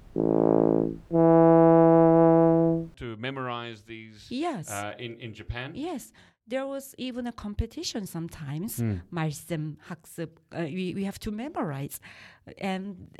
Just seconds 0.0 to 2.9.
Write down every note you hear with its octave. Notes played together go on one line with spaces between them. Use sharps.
A1
E3